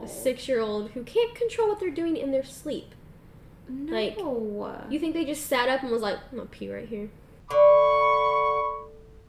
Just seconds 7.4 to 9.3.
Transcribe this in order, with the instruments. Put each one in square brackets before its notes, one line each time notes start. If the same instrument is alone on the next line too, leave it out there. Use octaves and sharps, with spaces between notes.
[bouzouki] D3 [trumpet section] B5 C#6